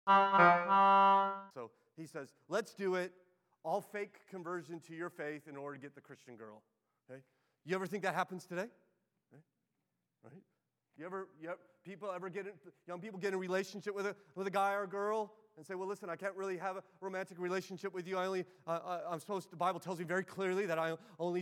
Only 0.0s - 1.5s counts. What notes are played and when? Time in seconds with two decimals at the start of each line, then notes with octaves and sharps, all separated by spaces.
0.08 G3
0.33 G3
0.38 F3
0.68 G3